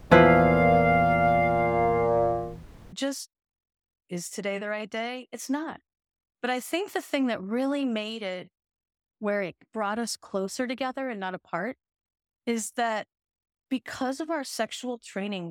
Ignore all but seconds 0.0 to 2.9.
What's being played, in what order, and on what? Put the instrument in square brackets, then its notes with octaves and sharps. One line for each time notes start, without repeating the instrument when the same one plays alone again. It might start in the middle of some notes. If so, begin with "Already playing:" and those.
[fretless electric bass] E2 [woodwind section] A#2 [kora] F3 E4 B4 [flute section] F5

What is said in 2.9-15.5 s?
just, is today the right day? It's not. But I think the thing that really made it where it brought us closer together and not apart is that because of our sexual training,